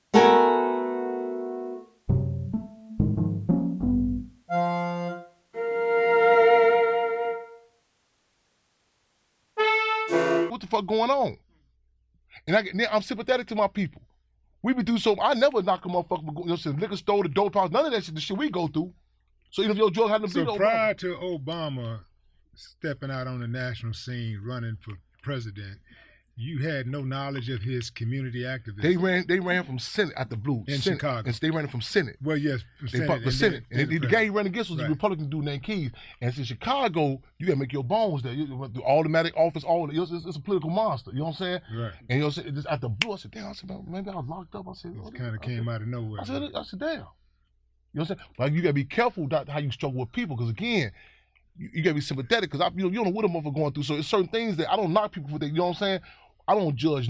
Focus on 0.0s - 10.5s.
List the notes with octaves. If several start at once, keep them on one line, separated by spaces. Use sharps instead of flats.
A3 B3 F#4 A4 A#4 G#5
F#2 C3 F#3
A3
A2 D#3 G#3
G#2 D#3 F3
F3 F#3 A#3 C#4
A1 G2 B3
F3 F5
A#4 F5
A4
C#3 E3 A3 F4